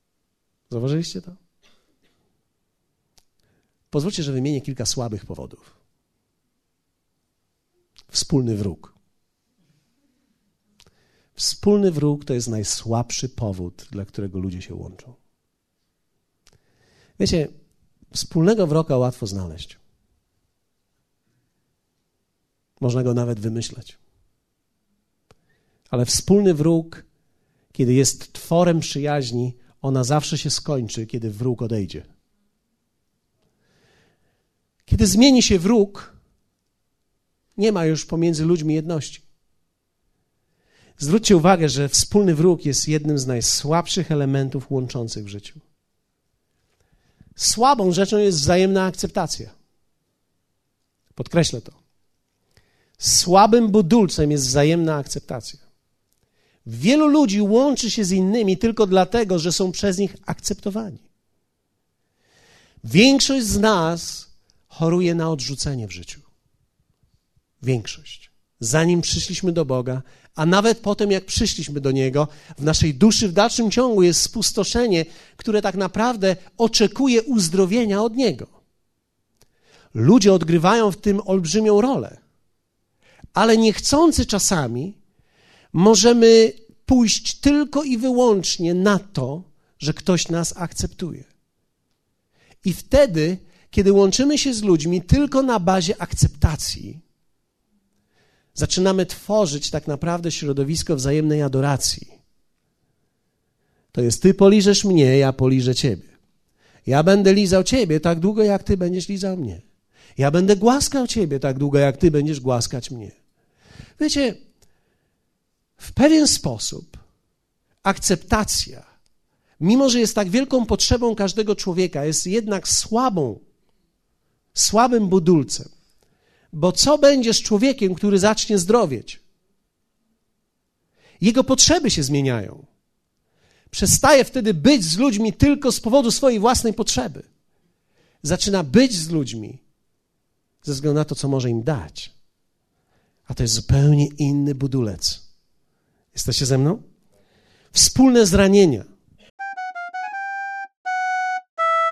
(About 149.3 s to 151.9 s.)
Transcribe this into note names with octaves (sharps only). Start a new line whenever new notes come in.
G5
F#5
F5
F#5
G#5
G5
F#5
E5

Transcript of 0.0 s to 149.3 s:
Zauważyliście to? Pozwólcie, że wymienię kilka słabych powodów. Wspólny wróg. Wspólny wróg to jest najsłabszy powód, dla którego ludzie się łączą. Wiecie, wspólnego wroga łatwo znaleźć. Można go nawet wymyśleć. Ale wspólny wróg, kiedy jest tworem przyjaźni, ona zawsze się skończy, kiedy wróg odejdzie. Kiedy zmieni się wróg, nie ma już pomiędzy ludźmi jedności. Zwróćcie uwagę, że wspólny wróg jest jednym z najsłabszych elementów łączących w życiu. Słabą rzeczą jest wzajemna akceptacja. Podkreślę to. Słabym budulcem jest wzajemna akceptacja. Wielu ludzi łączy się z innymi tylko dlatego, że są przez nich akceptowani. Większość z nas choruje na odrzucenie w życiu. Większość. Zanim przyszliśmy do Boga, a nawet potem, jak przyszliśmy do Niego, w naszej duszy w dalszym ciągu jest spustoszenie, które tak naprawdę oczekuje uzdrowienia od Niego. Ludzie odgrywają w tym olbrzymią rolę, ale niechcący czasami możemy pójść tylko i wyłącznie na to, że ktoś nas akceptuje. I wtedy, kiedy łączymy się z ludźmi tylko na bazie akceptacji, zaczynamy tworzyć tak naprawdę środowisko wzajemnej adoracji. To jest ty poliżesz mnie, ja poliżę ciebie. Ja będę lizał ciebie tak długo, jak ty będziesz lizał mnie. Ja będę głaskał ciebie tak długo, jak ty będziesz głaskać mnie. Wiecie, w pewien sposób akceptacja, mimo że jest tak wielką potrzebą każdego człowieka, jest jednak słabą, słabym budulcem. Bo co będzie z człowiekiem, który zacznie zdrowieć? Jego potrzeby się zmieniają. Przestaje wtedy być z ludźmi tylko z powodu swojej własnej potrzeby. Zaczyna być z ludźmi ze względu na to, co może im dać. A to jest zupełnie inny budulec. Jesteście ze mną? Wspólne zranienia